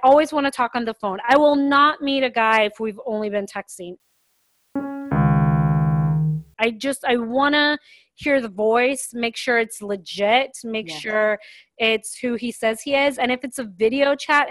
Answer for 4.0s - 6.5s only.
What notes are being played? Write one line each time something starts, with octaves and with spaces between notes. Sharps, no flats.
C#4
C#2 D#3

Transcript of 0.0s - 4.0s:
always want to talk on the phone i will not meet a guy if we've only been texting